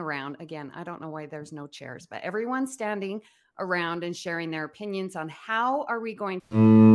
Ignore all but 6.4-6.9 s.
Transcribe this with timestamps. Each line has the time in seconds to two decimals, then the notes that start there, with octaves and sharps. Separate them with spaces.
6.52 A2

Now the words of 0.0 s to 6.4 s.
around. Again, I don't know why there's no chairs, but everyone standing around and sharing their opinions on how are we going